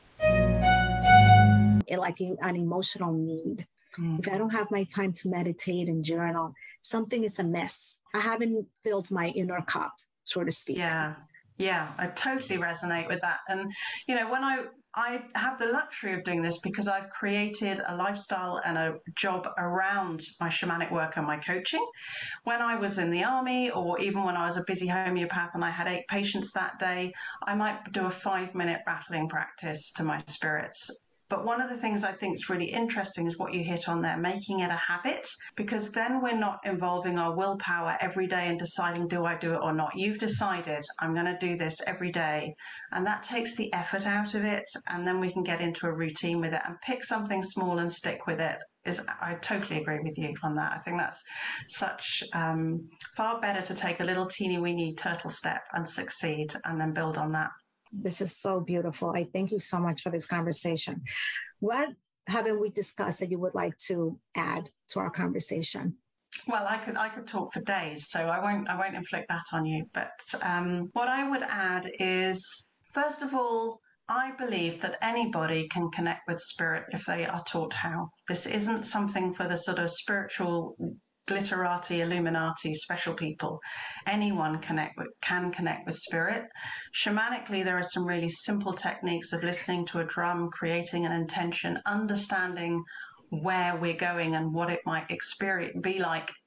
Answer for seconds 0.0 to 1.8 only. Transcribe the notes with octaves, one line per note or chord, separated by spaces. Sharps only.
A#1 A#2 F#3 D#5
F#5
G#1 G#2 F#3 F#5